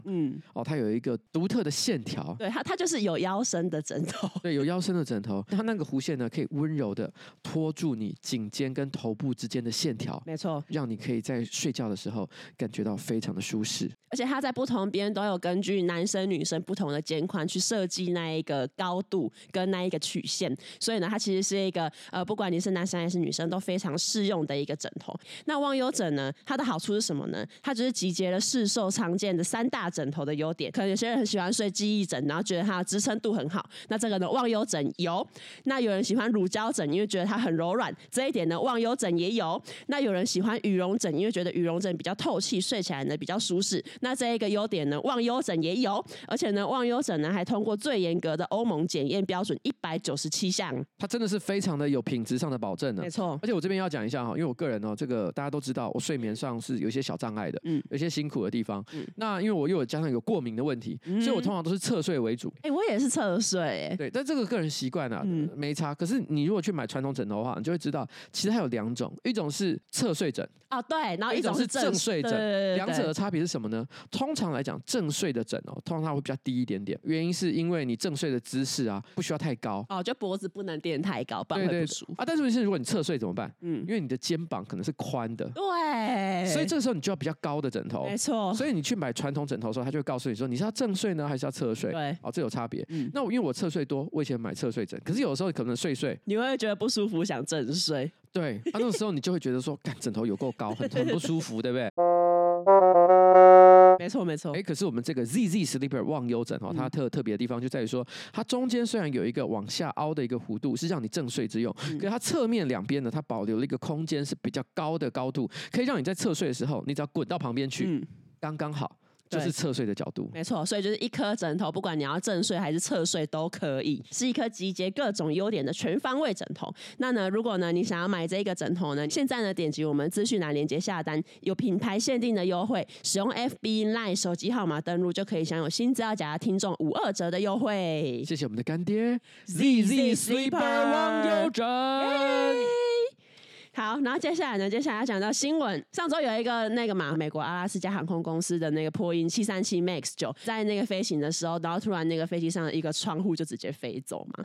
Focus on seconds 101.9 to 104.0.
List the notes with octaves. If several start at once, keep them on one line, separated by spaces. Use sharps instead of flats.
F3
G3
F#3
F3
F#3
F#3